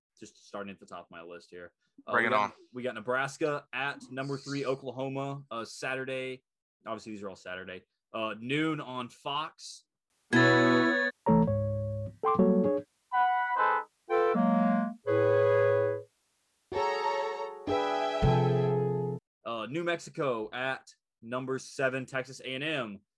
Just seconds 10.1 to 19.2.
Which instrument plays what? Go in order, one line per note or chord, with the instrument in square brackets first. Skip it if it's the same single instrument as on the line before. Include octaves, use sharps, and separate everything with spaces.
[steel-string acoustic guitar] B2 [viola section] B3 B4 C#5 [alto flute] E4 [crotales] G#6 A6
[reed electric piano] C2 E3 A3 A4 C#5 A#5
C#2 G#2 C#5
A4 G5 C6 D6
F#3 G3 A#3 F#4 A4 C#5
D4 G#4 C#5
[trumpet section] F#5 B5
G#3 D#4 A4 B4 C5
[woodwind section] F4 A4 B4 G5
F#3 G#3 A#3
A2 G#4 B4 C#5
[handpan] F#4 G#4 [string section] A4 C#5 A#5
[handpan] D4 G#4 B4 [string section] E5 G5 G#5
[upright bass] C3 [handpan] F3 A4 [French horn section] G#4